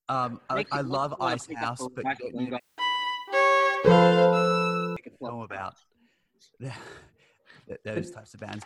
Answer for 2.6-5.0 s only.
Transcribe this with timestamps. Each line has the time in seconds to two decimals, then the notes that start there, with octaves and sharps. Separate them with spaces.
2.79 B5
3.29 G4 C#5
3.85 F3 A4 B4 C5 F5
4.33 E6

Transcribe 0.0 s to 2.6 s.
Um, I, I love like Ice House, but racket you don't and need to got